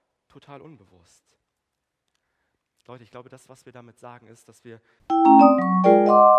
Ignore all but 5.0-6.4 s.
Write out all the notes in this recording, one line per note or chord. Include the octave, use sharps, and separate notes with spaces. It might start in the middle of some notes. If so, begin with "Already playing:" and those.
E4 G5
A3 C#4 G5 A#5
C4 D5 D#6
F#3 C#6
G#3 F4 G#4 A#4 D5 G5
D#5 F#5 C6 D6